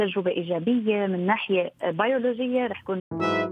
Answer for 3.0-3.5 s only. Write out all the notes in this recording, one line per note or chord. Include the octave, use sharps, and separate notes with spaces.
E3
G#2 F#3 G#3 E4 B4 E5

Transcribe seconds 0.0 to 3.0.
تجربة إيجابية من ناحية بيولوجيه رح يكون